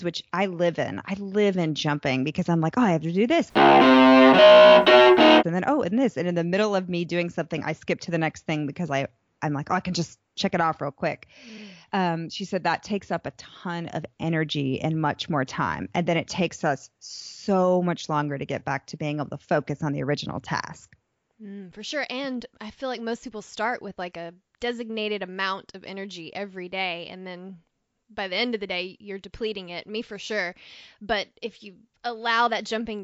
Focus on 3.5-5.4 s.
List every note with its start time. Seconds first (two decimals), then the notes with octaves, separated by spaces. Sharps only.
3.56 C#2
3.81 C3
4.34 F#3 D#5
4.88 F#4 D#5
5.18 A#2 D#4